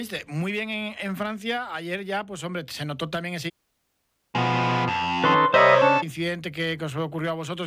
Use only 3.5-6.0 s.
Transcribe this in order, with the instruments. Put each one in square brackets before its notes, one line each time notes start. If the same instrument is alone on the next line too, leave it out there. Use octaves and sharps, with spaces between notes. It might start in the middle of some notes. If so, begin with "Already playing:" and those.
[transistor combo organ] B2 F3 [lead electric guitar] G#3 B3
[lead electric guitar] F2
[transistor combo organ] D#3 C#4 A4 [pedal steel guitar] B4 C6
[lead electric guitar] C3 [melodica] G3 D#5 E5 [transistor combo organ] A#4 D#6 [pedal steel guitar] C5 C#5
[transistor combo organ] C#3 C#4 [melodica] D4 [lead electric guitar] A4